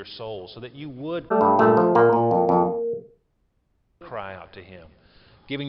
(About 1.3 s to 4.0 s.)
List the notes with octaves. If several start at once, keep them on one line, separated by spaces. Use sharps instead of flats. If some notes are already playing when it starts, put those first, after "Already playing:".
Already playing: G3 A3
G2
A#2 A3
F3
A#2 A#3
A#2
F2
F2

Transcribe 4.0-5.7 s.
cry out to Him, giving